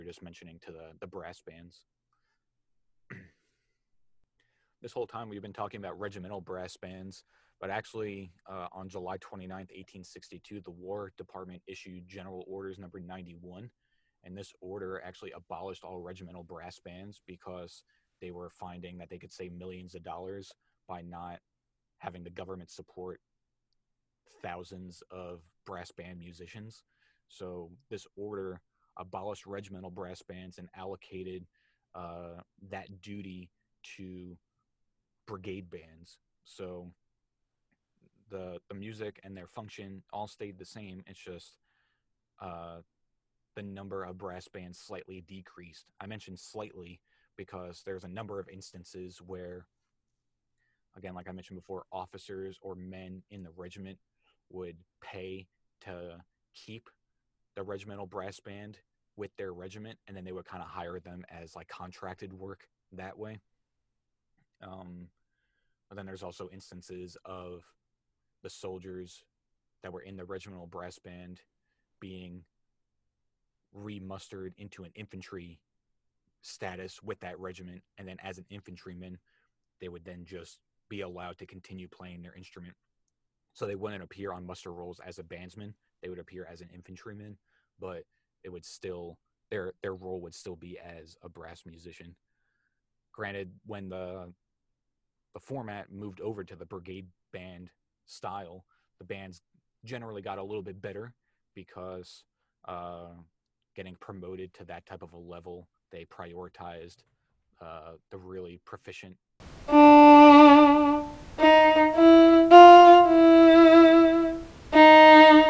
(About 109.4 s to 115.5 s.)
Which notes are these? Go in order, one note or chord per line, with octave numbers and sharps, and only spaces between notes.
D4
D#4
E4
F4
E4
D#4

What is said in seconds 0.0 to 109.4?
just mentioning to the the brass bands. this whole time we've been talking about regimental brass bands, but actually uh, on July 29th, 1862, the War Department issued General Orders Number 91 and this order actually abolished all regimental brass bands because they were finding that they could save millions of dollars by not having the government support thousands of brass band musicians. So this order abolished regimental brass bands and allocated uh, that duty to brigade bands. So the the music and their function all stayed the same. It's just uh, the number of brass bands slightly decreased. I mentioned slightly because there's a number of instances where, again, like I mentioned before, officers or men in the regiment would pay to keep the regimental brass band with their regiment, and then they would kind of hire them as like contracted work that way. Um, but then there's also instances of the soldiers that were in the regimental brass band being remustered into an infantry status with that regiment, and then as an infantryman, they would then just be allowed to continue playing their instrument. So they wouldn't appear on muster rolls as a bandsman; they would appear as an infantryman, but it would still their their role would still be as a brass musician. Granted, when the the format moved over to the brigade band style, the bands generally got a little bit better because uh, getting promoted to that type of a level, they prioritized uh, the really proficient